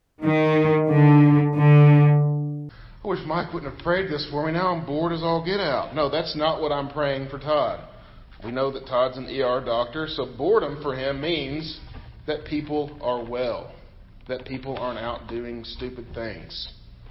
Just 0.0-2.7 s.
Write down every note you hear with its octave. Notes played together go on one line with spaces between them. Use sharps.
D#3
D3
D3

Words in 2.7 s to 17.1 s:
I wish Mike wouldn't have prayed this for me. Now I'm bored as all get out. No, that's not what I'm praying for Todd. We know that Todd's an ER doctor, so boredom for him means that people are well. That people aren't out doing stupid things